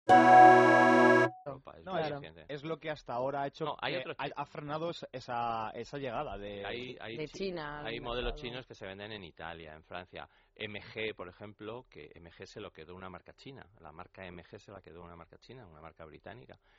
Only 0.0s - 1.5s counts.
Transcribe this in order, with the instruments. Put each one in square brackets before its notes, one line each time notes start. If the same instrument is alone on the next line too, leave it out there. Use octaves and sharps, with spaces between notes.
[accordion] B2 E4 C#5 [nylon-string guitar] F#5